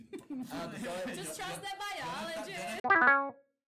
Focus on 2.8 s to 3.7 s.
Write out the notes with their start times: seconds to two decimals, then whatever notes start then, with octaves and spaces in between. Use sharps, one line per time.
2.84 B3
2.90 G4
2.96 E4
3.01 B3
3.07 C#4